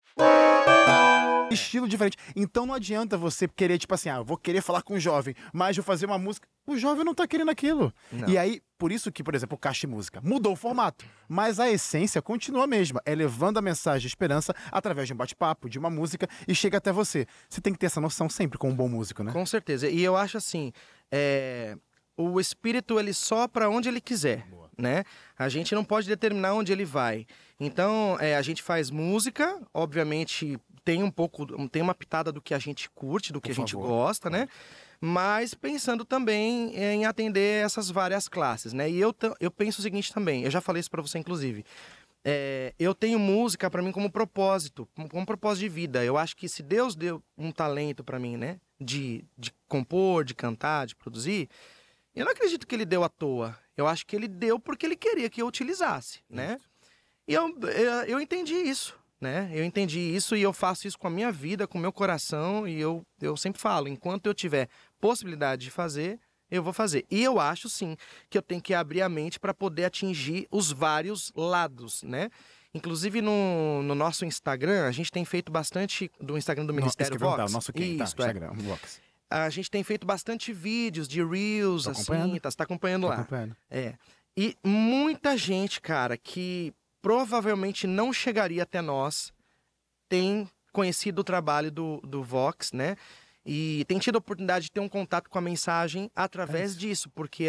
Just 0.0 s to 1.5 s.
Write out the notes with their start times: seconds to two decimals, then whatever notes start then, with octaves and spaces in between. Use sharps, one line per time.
0.19 C4 C#4 D#4 G#4 B4 C#5
0.67 D4 E4 G5
0.87 B3 E4 B4 G#5